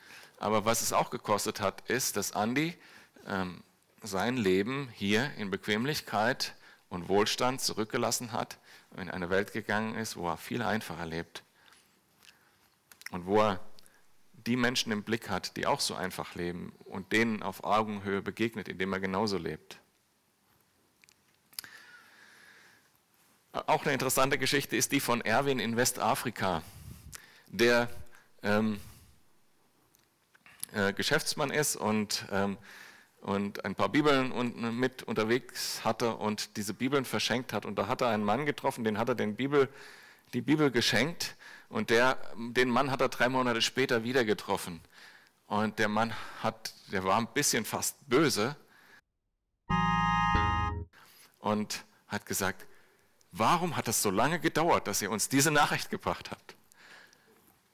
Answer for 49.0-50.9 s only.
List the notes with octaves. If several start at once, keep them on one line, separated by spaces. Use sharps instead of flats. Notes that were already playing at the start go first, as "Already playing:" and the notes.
A1 E3 F#3 G#5 A#5 C6 D#6
E2 G#2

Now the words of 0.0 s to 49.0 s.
Aber was es auch gekostet hat, ist, dass Andy ähm, sein Leben hier in Bequemlichkeit und Wohlstand zurückgelassen hat, in eine Welt gegangen ist, wo er viel einfacher lebt und wo er die Menschen im Blick hat, die auch so einfach leben und denen auf Augenhöhe begegnet, indem er genauso lebt. Auch eine interessante Geschichte ist die von Erwin in Westafrika, der ähm, äh, Geschäftsmann ist und, ähm, und ein paar Bibeln und, äh, mit unterwegs hatte und diese Bibeln verschenkt hat. Und da hat er einen Mann getroffen, den hat er den Bibel, die Bibel geschenkt und der, den Mann hat er drei Monate später wieder getroffen. Und der Mann hat, der war ein bisschen fast böse